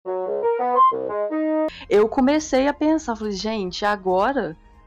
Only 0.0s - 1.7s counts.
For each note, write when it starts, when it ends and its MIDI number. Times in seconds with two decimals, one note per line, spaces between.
0.06 0.26 54
0.27 0.38 37
0.43 0.56 70
0.59 0.75 59
0.76 0.90 84
0.92 1.04 36
1.09 1.24 56
1.30 1.66 63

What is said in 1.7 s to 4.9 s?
eu comecei a pensar, falei, gente, agora